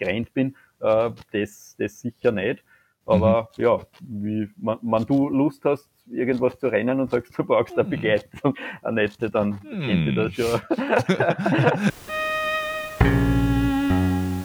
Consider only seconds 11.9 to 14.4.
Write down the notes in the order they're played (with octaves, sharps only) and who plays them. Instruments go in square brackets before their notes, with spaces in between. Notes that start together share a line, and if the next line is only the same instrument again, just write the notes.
[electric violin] D#5
[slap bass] A#1 C3 [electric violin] C#4
[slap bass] F#2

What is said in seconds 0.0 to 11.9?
gerannt bin, äh, das, das sicher nicht. Aber mhm. ja, wie, man, man du Lust hast, irgendwas zu rennen und sagst, du brauchst eine hm. Begleitung, eine nette, dann hm. kennt ihr das schon.